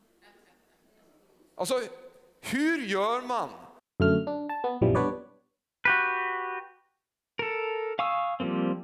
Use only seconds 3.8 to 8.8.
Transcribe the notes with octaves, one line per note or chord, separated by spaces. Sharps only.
F#2 D3 A3 F6
D4
A5
B3
A#1 F#2 B2 E3 F3 G3
G3 B3 D4 B4 C#5 D5
F#4 G4 B4
A4 A#4
F5 G#5 C#6 D#6 E6
F3 G3 A3 A#3 C4